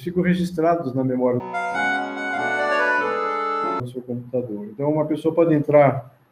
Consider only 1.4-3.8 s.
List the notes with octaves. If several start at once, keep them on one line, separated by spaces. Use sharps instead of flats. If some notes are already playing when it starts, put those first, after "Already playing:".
Already playing: B2 F#3 B3
F5
B2 G#3 C#4 F#5
F#5
F5
B2 A3 D4 F#5
D5
C#5
B4
G#3 D4 G#4 A4
F#3 A3 C#4 F4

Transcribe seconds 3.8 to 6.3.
do seu computador. Então, uma pessoa pode entrar